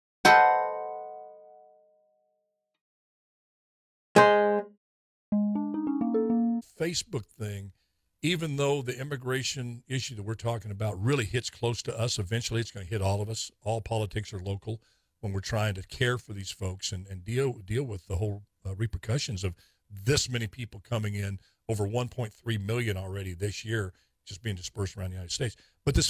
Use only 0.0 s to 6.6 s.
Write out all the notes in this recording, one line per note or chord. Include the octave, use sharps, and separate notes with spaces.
A4 B4 C5 D#5 F#5
G#3 C5
G#3
D4
D#4
C#4
A#3
A4
A#3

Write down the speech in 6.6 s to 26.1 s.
Facebook thing, even though the immigration issue that we're talking about really hits close to us, eventually it's going to hit all of us. All politics are local when we're trying to care for these folks and, and deal deal with the whole uh, repercussions of this many people coming in, over 1.3 million already this year, just being dispersed around the United States. But this